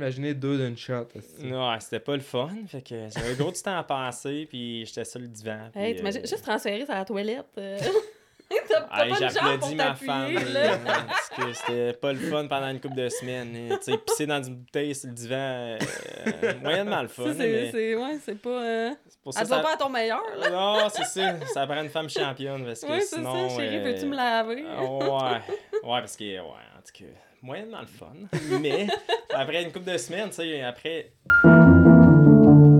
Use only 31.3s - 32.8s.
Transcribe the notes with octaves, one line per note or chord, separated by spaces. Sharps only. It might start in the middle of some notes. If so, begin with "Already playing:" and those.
Already playing: F6
E3 A#3
F2
E3 A#3
D3
A3 D4
D3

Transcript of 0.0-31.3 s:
Imaginez deux d'une shot. esti. Ouais, c'était pas le fun. Fait que j'avais un gros du temps à penser, puis j'étais sur le divan. Hey, puis, t'imagines, euh, juste transférer ça à la toilette. Hey, j'applaudis ma femme là, parce que c'était pas le fun pendant une couple de semaines. Tu sais, pisser dans une bouteille sur le divan, euh, moyennement le fun. C'est, mais ouais, c'est pas... euh, pour ça Elle ça- pas à ton meilleur, là. Non, c'est ça. Ça prend une femme championne parce que Ouais, c'est sinon. ça. Chérie, euh, peux-tu me laver? Ouais, ouais, parce que, ouais, en tout cas, moyennement le fun. Mais, après une couple de semaines, tu sais, après